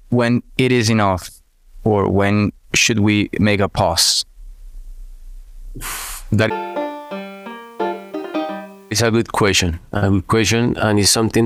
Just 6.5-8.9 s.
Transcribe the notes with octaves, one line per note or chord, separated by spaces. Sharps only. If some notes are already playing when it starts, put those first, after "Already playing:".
Already playing: G3 F4 A4
D4
G3
A#3
G3 F4 A4
D#4 G4
F4
D#4 G4
G3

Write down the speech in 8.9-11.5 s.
is a good question. A good question, and it's something